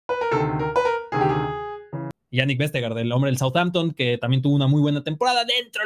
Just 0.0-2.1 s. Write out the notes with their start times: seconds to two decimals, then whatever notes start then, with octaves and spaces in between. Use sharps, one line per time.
0.09 B4
0.21 A#4
0.31 D2 C3 D#3 A4
0.59 A#4
0.76 B4
0.85 A#4
1.12 D2 C3 D#3 G#4
1.21 G4
1.29 G#4
1.93 C#3 E3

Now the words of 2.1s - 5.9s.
Yannick Vestergaard, el hombre del Southampton, que también tuvo una muy buena temporada dentro de